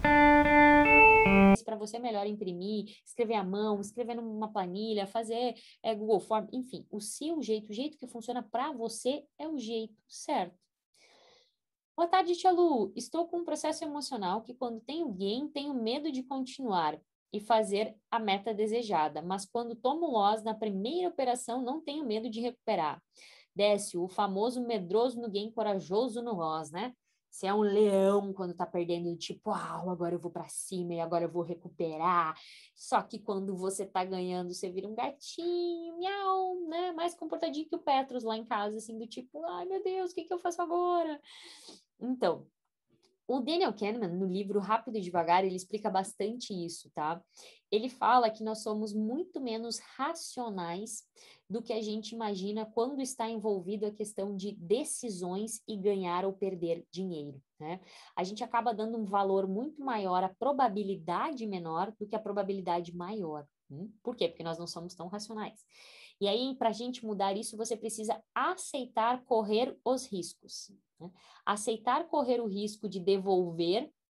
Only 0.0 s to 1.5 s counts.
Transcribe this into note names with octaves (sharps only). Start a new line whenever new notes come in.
D4
D4
A4
G3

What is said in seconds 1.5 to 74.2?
se para você é melhor imprimir, escrever à mão, escrever numa planilha, fazer é, Google Form, enfim, o seu jeito, o jeito que funciona para você é o jeito certo. Boa tarde, Tia Lu. Estou com um processo emocional que, quando tenho gain, tenho medo de continuar e fazer a meta desejada, mas quando tomo loss na primeira operação, não tenho medo de recuperar. Décio, o famoso medroso no gain, corajoso no loss, né? Você é um leão quando tá perdendo, tipo, ah, agora eu vou para cima e agora eu vou recuperar. Só que quando você tá ganhando, você vira um gatinho, miau, né? Mais comportadinho que o Petros lá em casa, assim, do tipo, ai meu Deus, o que que eu faço agora? Então, o Daniel Kahneman, no livro Rápido e Devagar, ele explica bastante isso, tá? Ele fala que nós somos muito menos racionais do que a gente imagina quando está envolvido a questão de decisões e ganhar ou perder dinheiro, né? A gente acaba dando um valor muito maior à probabilidade menor do que a probabilidade maior. Hum? Por quê? Porque nós não somos tão racionais. E aí, para a gente mudar isso, você precisa aceitar correr os riscos. Né? Aceitar correr o risco de devolver